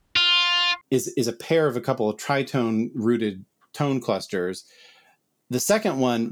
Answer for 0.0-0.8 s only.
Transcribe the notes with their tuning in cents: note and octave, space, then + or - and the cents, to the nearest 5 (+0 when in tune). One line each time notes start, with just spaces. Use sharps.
F4 +10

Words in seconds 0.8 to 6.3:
is is a pair of a couple of tritone rooted tone clusters. The second one,